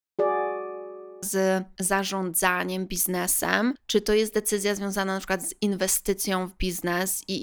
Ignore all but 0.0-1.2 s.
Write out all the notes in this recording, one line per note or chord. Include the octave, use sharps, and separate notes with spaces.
F#4 G#4 D5